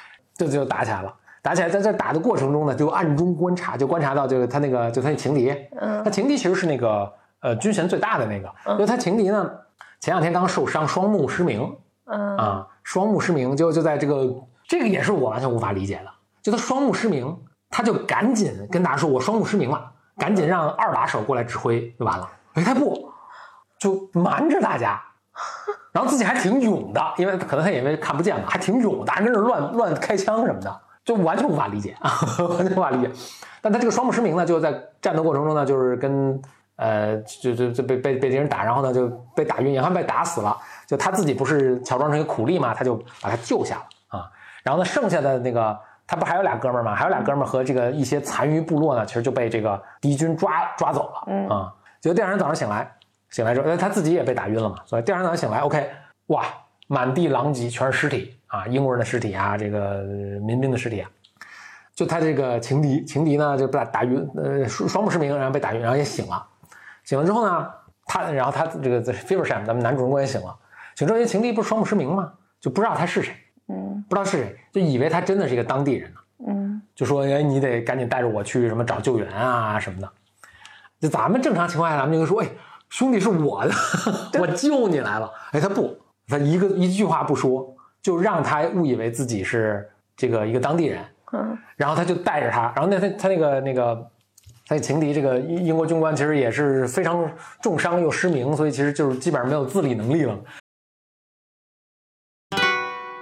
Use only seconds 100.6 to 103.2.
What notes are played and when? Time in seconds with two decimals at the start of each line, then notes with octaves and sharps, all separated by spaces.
102.52 G3
102.57 B4
102.62 F#4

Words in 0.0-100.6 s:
这就打起来了。打起来，在这打的过程中呢，就暗中观察，就观察到就是他那个就他那情敌，嗯。他情敌其实是那个呃军衔最大的那个，因为他情敌呢前两天刚受伤，双目失明嗯啊，双目失明就就在这个这个也是我完全无法理解的，就他双目失明，他就赶紧跟大家说我双目失明了，赶紧让二把手过来指挥就完了，哎他不，就瞒着大家。然后自己还挺勇的，因为可能他以为看不见嘛，还挺勇的，还跟着乱乱开枪什么的，就完全无法理解啊，完全无法理解。但他这个双目失明呢，就在战斗过程中呢，就是跟呃，就就就被被被敌人打，然后呢就被打晕，眼看被打死了。就他自己不是乔装成一个苦力嘛，他就把他救下了啊。然后呢，剩下的那个他不还有俩哥们儿吗？还有俩哥们儿和这个一些残余部落呢，其实就被这个敌军抓抓走了嗯啊。结果第二天早上醒来，醒来之后，他自己也被打晕了嘛，所以第二天早上醒来，OK，哇，满地狼藉，全是尸体啊，英国人的尸体啊，这个呃民兵的尸体啊。就他这个情敌，情敌呢就被打打晕，呃，双双目失明，然后被打晕，然后也醒了。醒了之后呢，他然后他这个 Feversham 咱们男主人公也醒了。醒之后，因为情敌不是双目失明吗？就不知道他是谁，嗯不知道是谁，就以为他真的是一个当地人呢。嗯就说哎，你得赶紧带着我去什么找救援啊什么的。就咱们正常情况下，咱们就会说，哎，兄弟是我的，我救你来了。哎，他不，他一个一句话不说，就让他误以为自己是这个一个当地人，嗯然后他就带着他，然后那他他那个那个他那情敌这个英英国军官其实也是非常重伤又失明，所以其实就是基本上没有自理能力了。